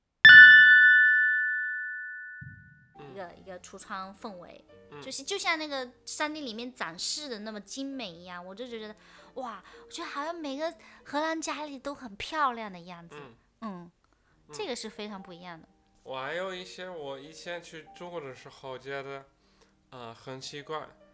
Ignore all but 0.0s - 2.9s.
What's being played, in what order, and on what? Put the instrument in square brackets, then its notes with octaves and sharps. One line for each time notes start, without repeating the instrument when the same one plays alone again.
[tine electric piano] F#6 A6